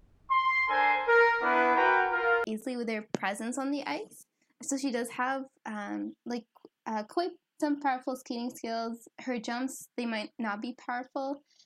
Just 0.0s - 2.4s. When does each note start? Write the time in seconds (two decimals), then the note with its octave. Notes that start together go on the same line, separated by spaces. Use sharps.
0.31 C6
0.69 D4 A4 A#4 C5 G#5
1.08 A#4
1.42 B3 D4 E4 B4
1.76 F#4 A#4 B4 F#5 G5 A#5
2.12 F4 A#4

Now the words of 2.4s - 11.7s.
easily with her presence on the ice. So she does have um like uh, quite some powerful skating skills. Her jumps they might not be powerful,